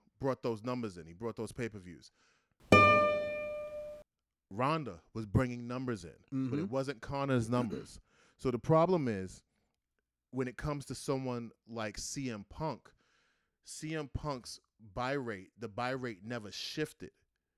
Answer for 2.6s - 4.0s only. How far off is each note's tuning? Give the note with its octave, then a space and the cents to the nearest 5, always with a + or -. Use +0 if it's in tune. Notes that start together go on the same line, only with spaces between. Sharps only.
D5 +30